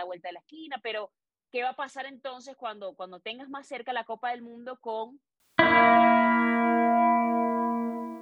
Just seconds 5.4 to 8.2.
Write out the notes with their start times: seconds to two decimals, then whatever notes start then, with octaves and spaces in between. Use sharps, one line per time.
5.59 A#3 E4